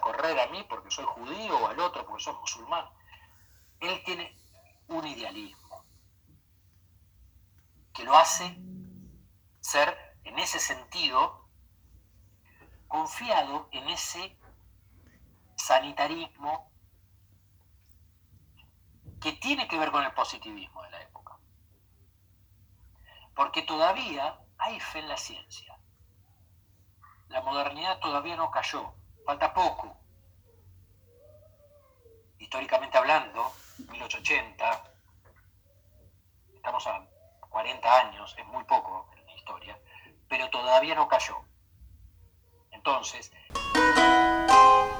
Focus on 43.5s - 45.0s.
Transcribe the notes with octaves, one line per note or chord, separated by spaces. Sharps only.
C#5
D#4 B4
E4 D#5 F#5
G#4 C5 G5